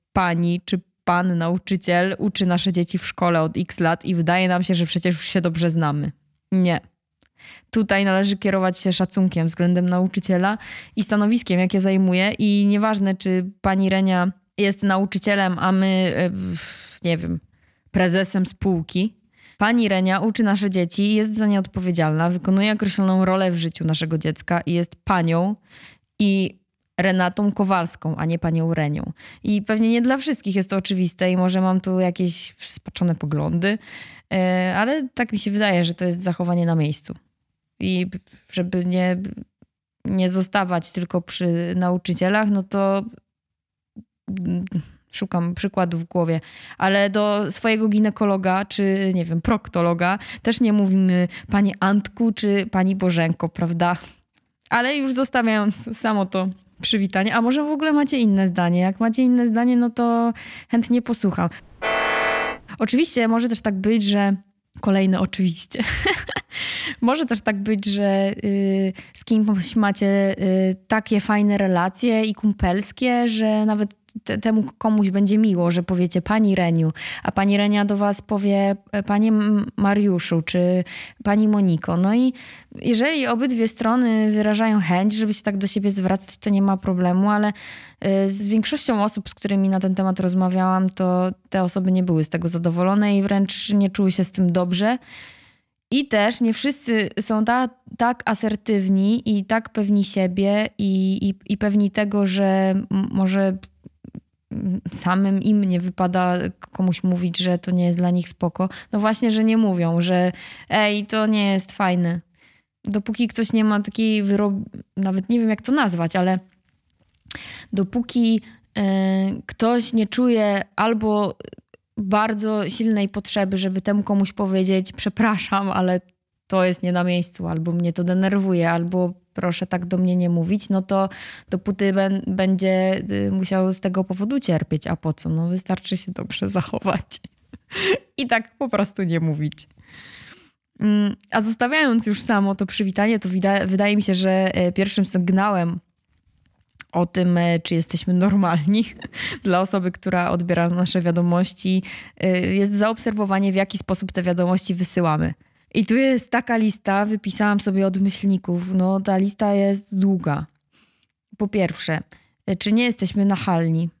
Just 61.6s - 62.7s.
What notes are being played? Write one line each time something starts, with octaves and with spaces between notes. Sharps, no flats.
C3 D#3 E3 F#3 A3